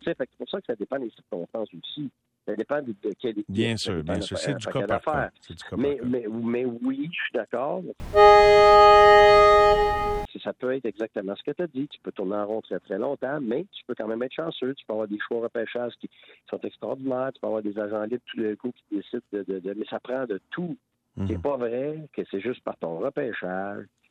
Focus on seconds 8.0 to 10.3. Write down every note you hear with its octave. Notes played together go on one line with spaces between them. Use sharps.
G#4 D#5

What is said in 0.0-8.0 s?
c'est pour ça que ça dépend des circonstances aussi. Ça dépend de, de quelle Bien sûr, bien sûr. C'est du cas par cas. Mais, mais, mais oui, je suis d'accord.